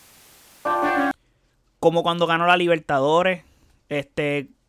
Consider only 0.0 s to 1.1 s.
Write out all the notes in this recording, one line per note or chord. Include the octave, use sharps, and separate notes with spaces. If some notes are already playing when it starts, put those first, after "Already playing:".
D4 F4 G5
D4 C#5 F#5 G5
C#4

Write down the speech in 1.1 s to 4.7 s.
como cuando ganó la Libertadores, este,